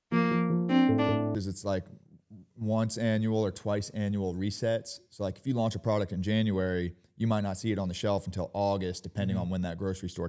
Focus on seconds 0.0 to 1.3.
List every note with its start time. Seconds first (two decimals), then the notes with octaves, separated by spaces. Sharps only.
0.12 F3 A#3
0.31 F3
0.50 F3
0.69 C4 D4
0.89 A2
0.98 D4
1.08 A2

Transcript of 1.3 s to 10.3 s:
is it's like once annual or twice annual resets. So like if you launch a product in January, you might not see it on the shelf until August, depending on when that grocery store